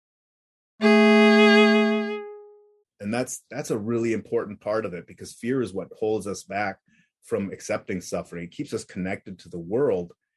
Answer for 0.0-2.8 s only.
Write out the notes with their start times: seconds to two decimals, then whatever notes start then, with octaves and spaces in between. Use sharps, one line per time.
0.82 A3 G#4